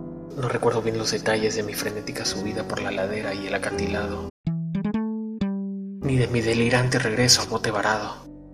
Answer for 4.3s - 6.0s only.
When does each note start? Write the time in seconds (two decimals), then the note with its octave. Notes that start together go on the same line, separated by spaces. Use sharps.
4.47 E3
4.75 G3
4.84 G#3
4.94 A3
5.41 G3